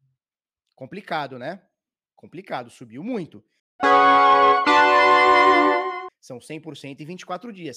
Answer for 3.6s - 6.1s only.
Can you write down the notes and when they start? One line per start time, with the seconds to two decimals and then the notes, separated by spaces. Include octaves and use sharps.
3.83 C#4 G#4 B4 F#5 C#6
4.67 D4 F#4 B4 A5 C6